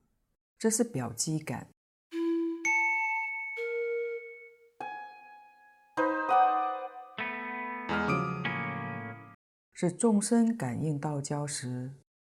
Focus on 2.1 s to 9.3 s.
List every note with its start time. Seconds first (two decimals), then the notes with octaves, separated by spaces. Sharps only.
2.12 E4
2.65 A5 C#7
3.57 A#4
4.80 G#5
5.97 D#4 B4 C5
6.29 D5 F#5 D#6
7.18 A3 B3
7.89 E2 G#3 F6
8.08 C#3 F3 F#3 D6 D#6 D7
8.45 A2 A#3 C#4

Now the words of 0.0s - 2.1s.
这是表机感，